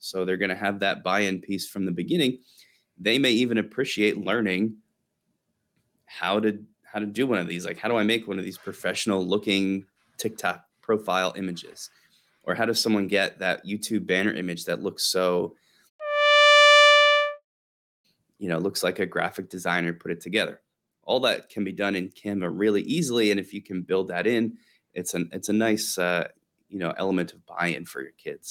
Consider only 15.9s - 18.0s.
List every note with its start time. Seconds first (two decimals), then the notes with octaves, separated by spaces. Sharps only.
16.02 D5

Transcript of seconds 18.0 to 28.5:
you know looks like a graphic designer put it together? All that can be done in canva really easily and if you can build that in it's an it's a nice uh, you know element of buy-in for your kids.